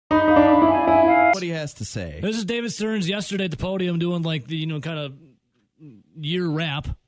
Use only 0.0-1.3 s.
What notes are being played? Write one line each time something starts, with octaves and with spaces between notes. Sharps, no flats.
D#4 B5
D#4 F5
D4
B5
E4
G#5
E4 G#5
F5